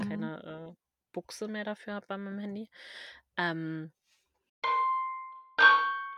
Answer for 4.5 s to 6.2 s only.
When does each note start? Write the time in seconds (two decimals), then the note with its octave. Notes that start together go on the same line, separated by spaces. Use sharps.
4.64 C6
5.59 C#6 D6 G6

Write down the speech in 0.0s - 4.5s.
keine, äh, Buchse mehr dafür habe bei meinem Handy. Ähm